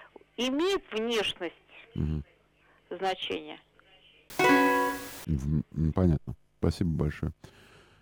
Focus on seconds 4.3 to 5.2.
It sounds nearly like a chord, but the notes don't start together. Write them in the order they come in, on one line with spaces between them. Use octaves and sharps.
F#4 B4 C#4